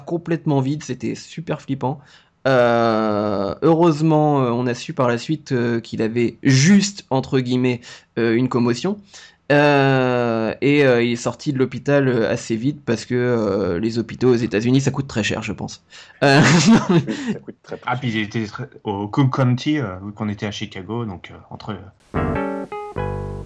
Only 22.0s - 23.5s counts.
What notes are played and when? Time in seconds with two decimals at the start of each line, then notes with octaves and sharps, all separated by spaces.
22.14 G1 E2 D3 A#3 E5
22.35 G3 C#4 A4
22.72 G#4
22.96 G1 B4 G#5